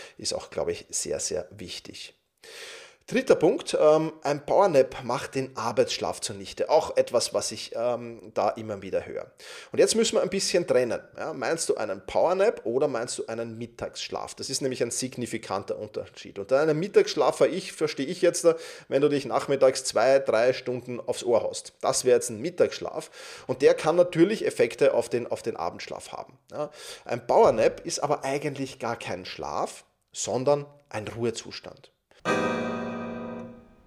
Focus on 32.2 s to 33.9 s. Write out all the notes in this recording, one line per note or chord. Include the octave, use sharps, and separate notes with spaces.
A#1 G#2 B2 D#4 G4 G#4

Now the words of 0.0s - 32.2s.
ist auch, glaube ich, sehr, sehr wichtig. Dritter Punkt, ähm, ein Powernap macht den Arbeitsschlaf zunichte. Auch etwas, was ich ähm, da immer wieder höre. Und jetzt müssen wir ein bisschen trennen. Ja, meinst du einen Powernap oder meinst du einen Mittagsschlaf? Das ist nämlich ein signifikanter Unterschied. Und einen Mittagsschlaf ich, verstehe ich jetzt, wenn du dich nachmittags zwei, drei Stunden aufs Ohr haust. Das wäre jetzt ein Mittagsschlaf. Und der kann natürlich Effekte auf den, auf den Abendschlaf haben. Ja, ein Powernap ist aber eigentlich gar kein Schlaf, sondern ein Ruhezustand.